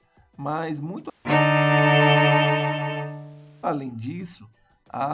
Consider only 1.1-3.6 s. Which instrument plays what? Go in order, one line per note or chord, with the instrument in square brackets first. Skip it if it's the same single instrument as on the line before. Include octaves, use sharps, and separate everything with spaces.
[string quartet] D3 D#4 A4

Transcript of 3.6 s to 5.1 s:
além disso, a